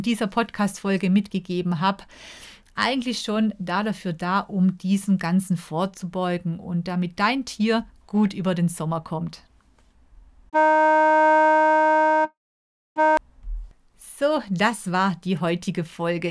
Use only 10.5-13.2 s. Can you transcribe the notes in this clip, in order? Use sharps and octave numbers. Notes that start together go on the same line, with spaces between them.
D#4
D#4